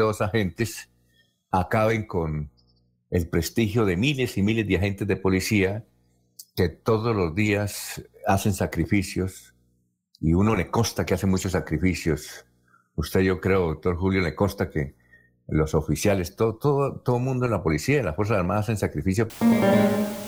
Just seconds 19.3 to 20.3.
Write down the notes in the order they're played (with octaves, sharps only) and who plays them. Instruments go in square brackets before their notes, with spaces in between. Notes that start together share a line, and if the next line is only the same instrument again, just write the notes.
[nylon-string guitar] A#3
G#3
G3
G#3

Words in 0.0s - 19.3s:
de dos agentes acaben con el prestigio de miles y miles de agentes de policía que todos los días hacen sacrificios y uno le consta que hace muchos sacrificios. Usted, yo creo, doctor Julio, le consta que los oficiales, todo, todo, todo mundo en la policía, en las Fuerzas Armadas hacen sacrificio